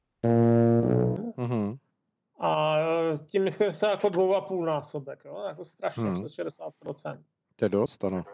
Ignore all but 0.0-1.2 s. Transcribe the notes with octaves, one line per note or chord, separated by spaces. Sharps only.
A#2
B1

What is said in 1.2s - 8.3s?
Mm-hmm. A tím myslím se jako dvou a půl násobek, jo? jako strašně, hmm. přes 60%. To je dost, ano.